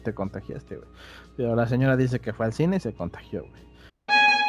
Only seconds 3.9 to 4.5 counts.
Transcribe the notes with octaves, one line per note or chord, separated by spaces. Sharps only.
G#5